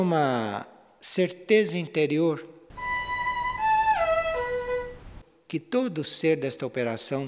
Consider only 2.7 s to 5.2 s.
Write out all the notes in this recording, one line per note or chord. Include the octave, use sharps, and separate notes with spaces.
B5
A5
E5
B4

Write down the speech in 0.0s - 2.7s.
uma certeza interior